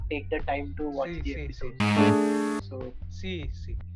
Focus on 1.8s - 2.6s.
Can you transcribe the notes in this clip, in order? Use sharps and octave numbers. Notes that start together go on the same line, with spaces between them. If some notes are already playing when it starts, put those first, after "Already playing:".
Already playing: G#2
A3 D4 G#4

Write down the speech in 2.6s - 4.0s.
see. So see see